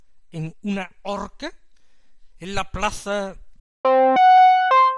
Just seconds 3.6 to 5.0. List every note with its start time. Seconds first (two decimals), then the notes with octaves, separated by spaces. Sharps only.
3.85 C4
4.16 F#5
4.37 F#5
4.71 C5